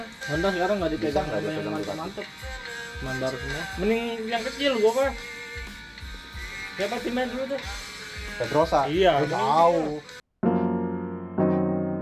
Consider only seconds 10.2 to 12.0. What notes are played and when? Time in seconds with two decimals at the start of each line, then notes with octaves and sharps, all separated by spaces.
10.43 F#2 F3 A#3
11.38 F#2 D#3 F#3 C4 D#4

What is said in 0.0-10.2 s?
Honda sekarang nggak dipegang sama yang. Cuman baru semua. Mending yang kecil gua Pak. Siapa timnya dulu tuh? Pedrosa Iya, Gua tahu